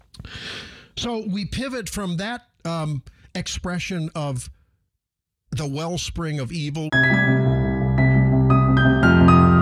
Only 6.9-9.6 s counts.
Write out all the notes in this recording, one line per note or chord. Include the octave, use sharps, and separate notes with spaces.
C3 G#6
B6
G3 G#6
C3
C2
C2
C2
C3 B6
G3
C3
C3 D#6
C3
G6
C3
F2 F6
C3
D#6